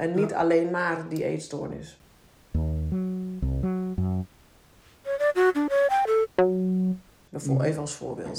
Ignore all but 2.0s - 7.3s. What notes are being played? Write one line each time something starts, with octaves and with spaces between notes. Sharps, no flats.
D#2
F#3
C2
F#3
F#2
C#5
D5
F#4
D4
C#5
G5
A4
F#3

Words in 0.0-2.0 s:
En niet alleen maar die eetstoornis.